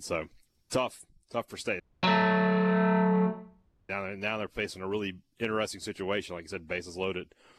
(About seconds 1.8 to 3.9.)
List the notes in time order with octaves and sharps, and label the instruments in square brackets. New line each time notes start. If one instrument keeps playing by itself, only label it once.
[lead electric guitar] F#3 A3